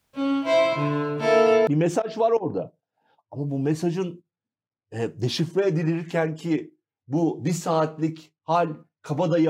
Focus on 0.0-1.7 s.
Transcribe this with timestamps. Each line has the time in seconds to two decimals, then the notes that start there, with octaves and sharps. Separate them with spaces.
0.15 C#4
0.45 E4 C5
0.75 D3
1.19 A#3 E4 A4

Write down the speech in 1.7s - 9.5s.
bir mesaj var orada. Ama bu mesajın e, deşifre edilirken ki bu bir saatlik hal, kabadayı